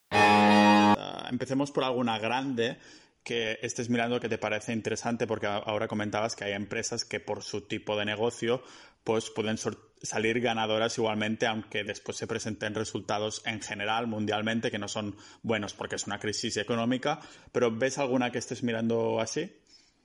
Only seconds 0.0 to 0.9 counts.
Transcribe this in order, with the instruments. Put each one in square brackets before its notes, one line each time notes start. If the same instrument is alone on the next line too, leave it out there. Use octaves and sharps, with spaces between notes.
[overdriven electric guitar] G#2 [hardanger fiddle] A4 G#5
[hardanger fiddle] G#5 A#5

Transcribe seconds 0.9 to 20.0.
Ah, empecemos por alguna grande que estés mirando que te parece interesante porque ahora comentabas que hay empresas que por su tipo de negocio pues pueden salir ganadoras igualmente aunque después se presenten resultados en general mundialmente que no son buenos porque es una crisis económica pero ¿ves alguna que estés mirando así?